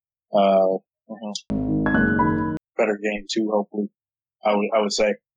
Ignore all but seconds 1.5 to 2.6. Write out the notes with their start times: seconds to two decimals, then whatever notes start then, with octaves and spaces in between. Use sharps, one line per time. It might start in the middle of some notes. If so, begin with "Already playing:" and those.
Already playing: G#1
1.68 D#3
1.86 G#6
1.94 F#1 F#6
2.19 D#3 B5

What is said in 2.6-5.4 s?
better game too, hopefully. I would, I would say.